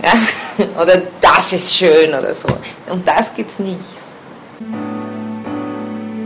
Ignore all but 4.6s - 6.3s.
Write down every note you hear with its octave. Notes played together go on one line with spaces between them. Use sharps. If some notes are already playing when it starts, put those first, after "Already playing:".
Already playing: A2 F#3 A3 B3
A2 F#3 B3 D4
A2 F#3 A3 B3 D4